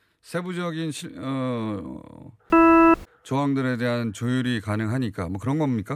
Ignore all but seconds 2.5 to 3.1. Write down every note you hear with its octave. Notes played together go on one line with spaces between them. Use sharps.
E4